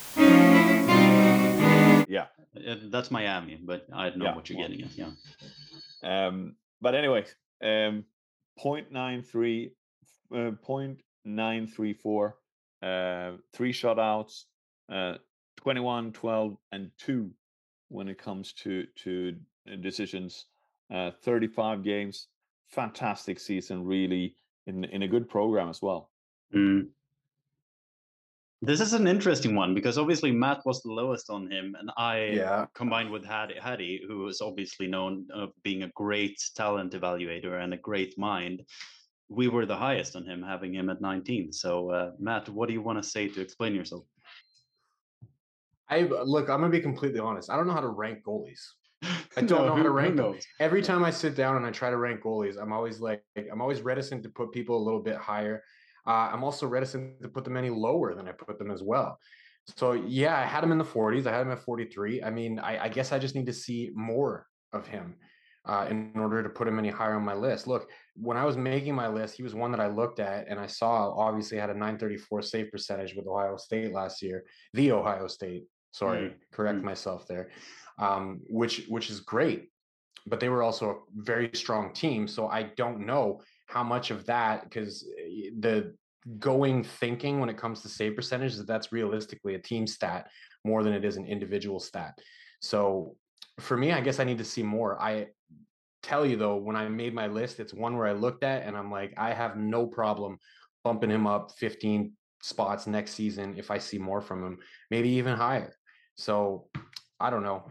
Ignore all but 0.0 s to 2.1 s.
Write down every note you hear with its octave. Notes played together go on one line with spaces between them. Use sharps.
F3 A3 C#4 D#4
E4
B2 G3 C4 D#4 F4
F#4
D#3 G#3 B3 D4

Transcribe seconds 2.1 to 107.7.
Yeah, uh, that's Miami, but I don't know yeah, what you're getting at. Yeah. Um, but anyway, um, 0.93, uh, 0.934, uh, three shutouts, uh, 21, 12, and two when it comes to to decisions. Uh, 35 games, fantastic season, really in in a good program as well. Mm. This is an interesting one because obviously Matt was the lowest on him, and I yeah. combined with Hattie, Hattie, who is obviously known of being a great talent evaluator and a great mind. We were the highest on him, having him at 19. So, uh, Matt, what do you want to say to explain yourself? I look. I'm gonna be completely honest. I don't know how to rank goalies. I don't no, know how to rank those. Every time I sit down and I try to rank goalies, I'm always like, I'm always reticent to put people a little bit higher. Uh, I'm also reticent to put them any lower than I put them as well. So yeah, I had him in the 40s. I had him at 43. I mean, I, I guess I just need to see more of him uh, in order to put him any higher on my list. Look, when I was making my list, he was one that I looked at and I saw obviously had a 934 save percentage with Ohio State last year, the Ohio State. Sorry, mm correct mm myself there, um, which which is great. But they were also a very strong team, so I don't know how much of that because eh, the going thinking when it comes to save percentage is that that's realistically a team stat more than it is an individual stat. So for me, I guess I need to see more. I tell you though, when I made my list, it's one where I looked at and I'm like, I have no problem bumping him up 15 spots next season if I see more from him, maybe even higher. So I don't know.